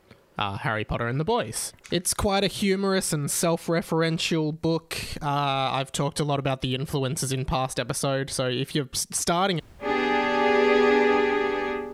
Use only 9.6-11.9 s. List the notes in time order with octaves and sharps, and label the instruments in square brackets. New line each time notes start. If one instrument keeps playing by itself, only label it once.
[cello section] B3 D4 G4 G#4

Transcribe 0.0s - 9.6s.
Uh, Harry Potter and the Boys. It's quite a humorous and self referential book. Uh, I've talked a lot about the influences in past episodes, so if you're starting